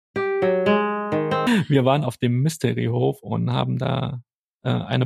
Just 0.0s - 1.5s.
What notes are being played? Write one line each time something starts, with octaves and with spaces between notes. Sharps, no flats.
G4
F#3
G#3
D#3
C4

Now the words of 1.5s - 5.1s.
Wir waren auf dem Mysteryhof und haben da äh, eine